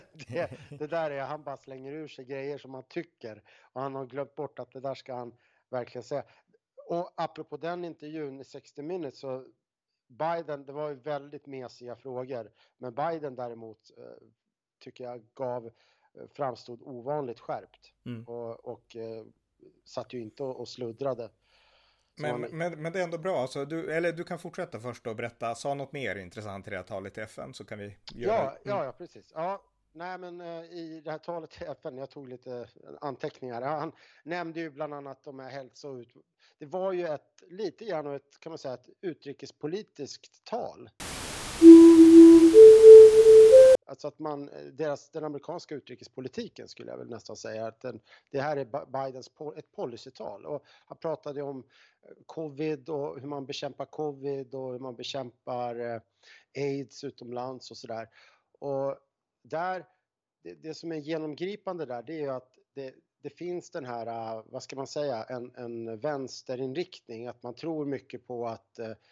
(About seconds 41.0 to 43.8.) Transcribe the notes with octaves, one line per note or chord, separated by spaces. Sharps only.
E4
E4
A4
A4
A4
C5